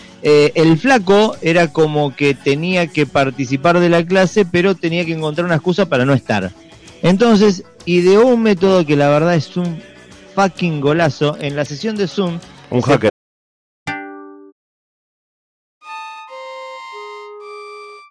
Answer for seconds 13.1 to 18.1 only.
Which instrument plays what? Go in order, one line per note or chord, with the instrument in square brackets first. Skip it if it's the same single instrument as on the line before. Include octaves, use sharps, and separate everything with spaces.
[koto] D4 G4
[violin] A5 D#6
[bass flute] C5 [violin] A#5 C6
[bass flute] G#4
[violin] D6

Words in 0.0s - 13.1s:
Eh, el flaco era como que tenía que participar de la clase, pero tenía que encontrar una excusa para no estar. Entonces, ideó un método que la verdad es un fucking golazo. En la sesión de Zoom Un se hacker.